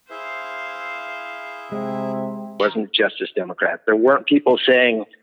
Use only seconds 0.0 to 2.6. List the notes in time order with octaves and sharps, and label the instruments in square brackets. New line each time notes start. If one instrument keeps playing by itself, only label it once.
[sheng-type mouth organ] E4 G#4 E5 [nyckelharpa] C5 F5
[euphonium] C3 [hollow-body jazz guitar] G#3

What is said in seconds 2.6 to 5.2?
wasn't Justice Democrat. There weren't people saying